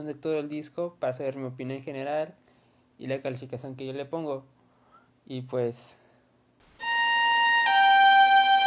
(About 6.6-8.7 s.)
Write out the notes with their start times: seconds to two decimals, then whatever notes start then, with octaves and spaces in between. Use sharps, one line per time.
6.84 A#5
7.66 G5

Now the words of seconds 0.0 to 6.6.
de todo el disco para saber mi opinión general y la calificación que yo le pongo. Y pues,